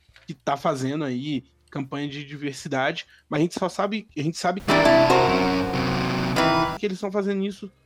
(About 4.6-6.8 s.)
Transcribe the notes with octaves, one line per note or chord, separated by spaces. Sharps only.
E3 G3 G#3 D4 A#4
C3 E4 A5
F#4 A#4 C5
F#2 C#4
C3 F#3
D#3 E3 B4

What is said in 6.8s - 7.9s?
que eles estão fazendo isso